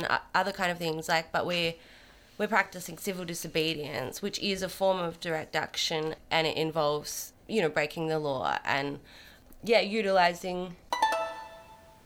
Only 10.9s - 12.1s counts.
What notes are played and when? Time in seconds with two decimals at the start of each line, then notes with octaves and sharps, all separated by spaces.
10.93 B5
11.02 A5
11.12 E5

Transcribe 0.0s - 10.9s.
uh, other kind of things like. But we're we're practicing civil disobedience, which is a form of direct action, and it involves you know breaking the law and yeah utilizing